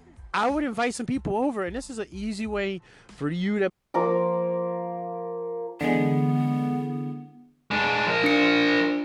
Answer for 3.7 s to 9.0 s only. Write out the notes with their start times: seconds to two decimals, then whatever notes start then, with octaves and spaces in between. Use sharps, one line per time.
3.94 F3 A#3 A#4 D6
5.81 D3 E3 G#3 B3
7.71 G#3 D4
8.06 F3 A#4
8.24 D4 C#7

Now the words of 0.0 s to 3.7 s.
I would invite some people over, and this is an easy way for you to